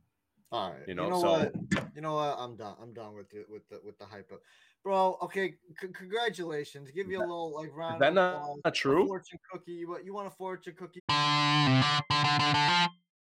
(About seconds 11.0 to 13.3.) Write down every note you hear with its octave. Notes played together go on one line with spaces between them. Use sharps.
D3
C3
D3
D3
D3
D3
D3
F3